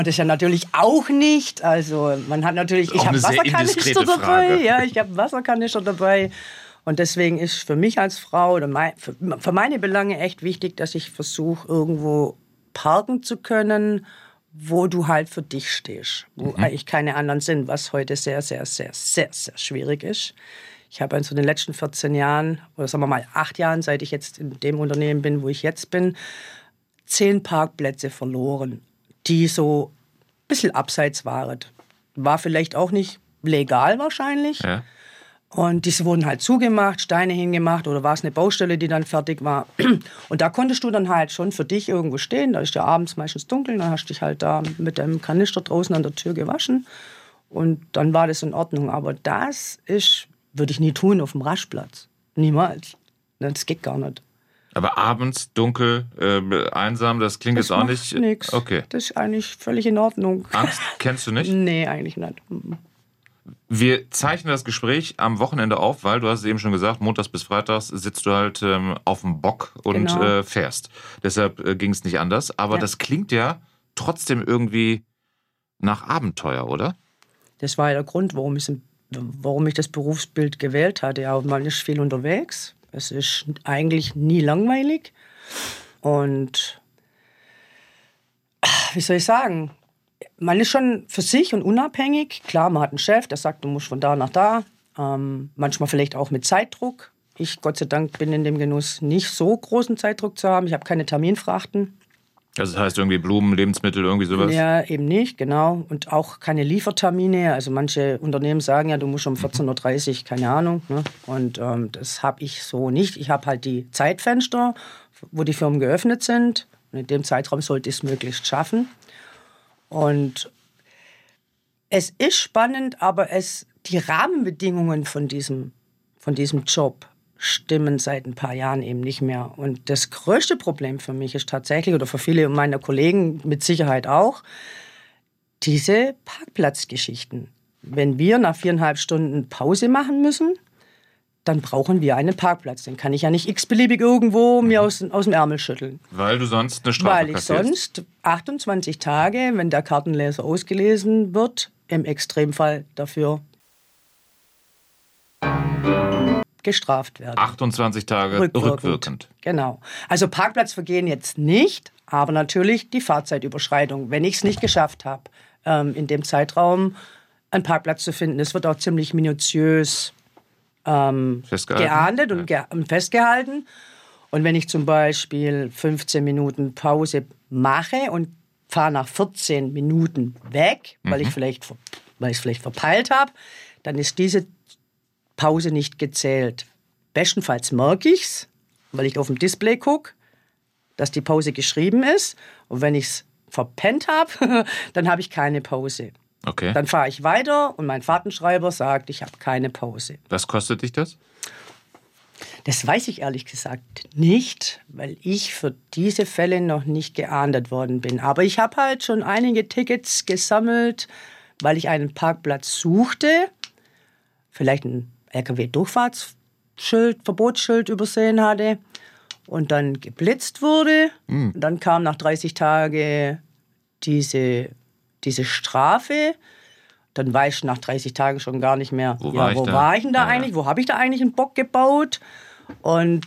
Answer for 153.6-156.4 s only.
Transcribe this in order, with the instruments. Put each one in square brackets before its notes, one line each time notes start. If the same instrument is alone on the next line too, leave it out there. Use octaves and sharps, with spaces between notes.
[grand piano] C#2 [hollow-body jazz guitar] D#3 G5
[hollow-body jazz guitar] G3 D4 B4
[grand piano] A1
D1 C3 F#7
A3 B3 B6